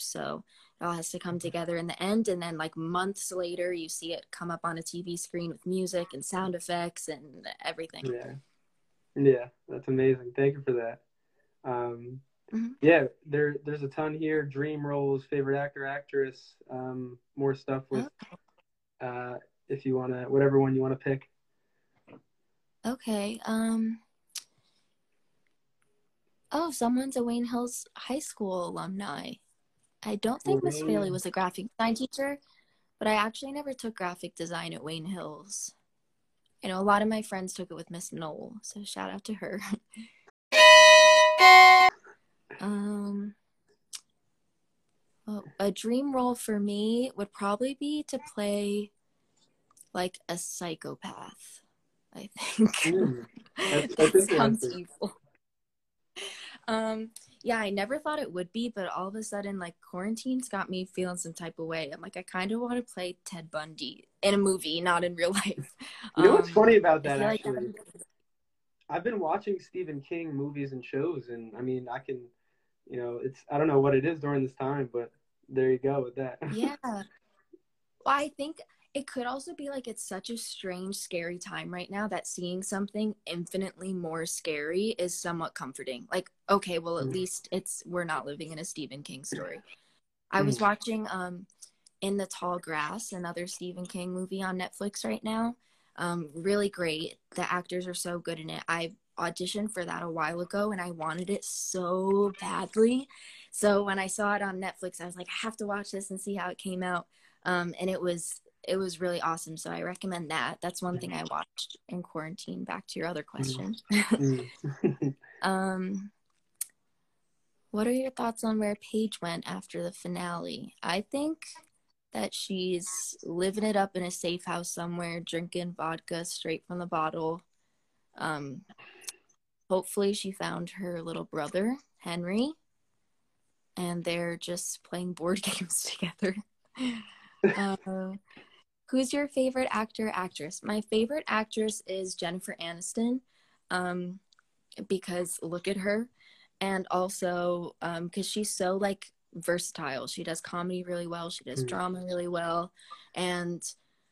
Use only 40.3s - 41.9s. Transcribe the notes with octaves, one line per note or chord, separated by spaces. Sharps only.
D#5 B5
F#4 C6